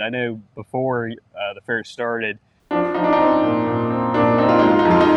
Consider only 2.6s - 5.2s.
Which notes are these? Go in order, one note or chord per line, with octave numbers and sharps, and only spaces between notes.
F3 D4
F3 D#4
D4
D#4
C4
A#2
A#2
C4
A#2 D4
C4 D#4
F4
G#3 D#4
F4
D#4
F2
F4
D#4